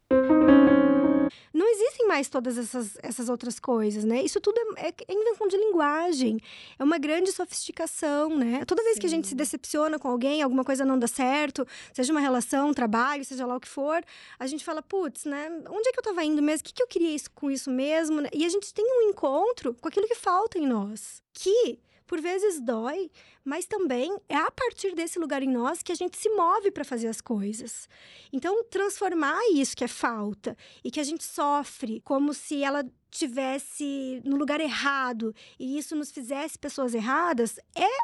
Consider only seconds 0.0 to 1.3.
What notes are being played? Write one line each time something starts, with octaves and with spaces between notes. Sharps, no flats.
C4
D#4
C4
C#4
C#4
D#4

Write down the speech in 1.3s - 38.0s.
não existem mais todas essas, essas outras coisas, né? Isso tudo é, é, é invenção de linguagem. É uma grande sofisticação, né? Toda vez Sim. que a gente se decepciona com alguém, alguma coisa não dá certo, seja uma relação, um trabalho, seja lá o que for, a gente fala, putz, né? Onde é que eu tava indo mesmo? O que, que eu queria isso, com isso mesmo? E a gente tem um encontro com aquilo que falta em nós que por vezes dói, mas também é a partir desse lugar em nós que a gente se move para fazer as coisas. Então, transformar isso que é falta e que a gente sofre como se ela tivesse no lugar errado e isso nos fizesse pessoas erradas é